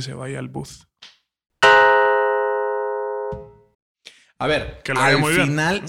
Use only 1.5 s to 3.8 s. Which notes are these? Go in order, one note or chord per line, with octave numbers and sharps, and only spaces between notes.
G#4 C5 E5 A#5 E6 F#6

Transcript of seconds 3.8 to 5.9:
A ver, Que lo haga al muy bien, final, ¿no?